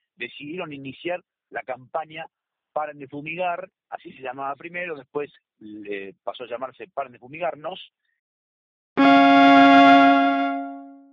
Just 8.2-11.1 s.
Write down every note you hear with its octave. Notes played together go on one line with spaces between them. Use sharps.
C#4 F5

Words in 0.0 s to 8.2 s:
decidieron iniciar la campaña Paren de Fumigar, así se llamaba primero, después le pasó a llamarse Paren de Fumigarnos,